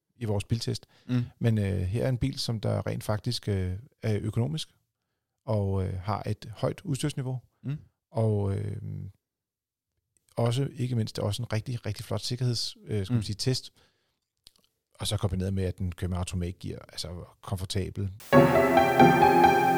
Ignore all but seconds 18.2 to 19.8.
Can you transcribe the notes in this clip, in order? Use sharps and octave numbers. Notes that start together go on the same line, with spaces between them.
E2 C3 F3 C#5
E5
G5
E2 C3 F3 G5
G#5
G5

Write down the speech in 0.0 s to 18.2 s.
i vores biltest. Mm. Men øh, her er en bil, som der rent faktisk øh, er økonomisk og øh, har et højt udstyrsniveau. Mm. Og øh, også, ikke mindst, det er også en rigtig, rigtig flot sikkerheds, øh, skal man mm. sige, test. Og så kombineret med, at den kører med automatgear, altså komfortabel.